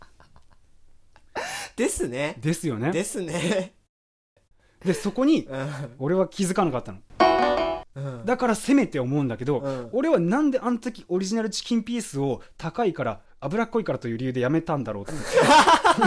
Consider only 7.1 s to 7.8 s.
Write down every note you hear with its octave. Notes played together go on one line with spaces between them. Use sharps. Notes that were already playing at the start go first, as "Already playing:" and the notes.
E3 F#4
B3 D4
E3